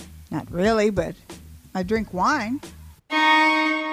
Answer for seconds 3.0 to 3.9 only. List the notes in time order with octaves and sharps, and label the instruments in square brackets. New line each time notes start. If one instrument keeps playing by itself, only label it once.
[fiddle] D#4 C#6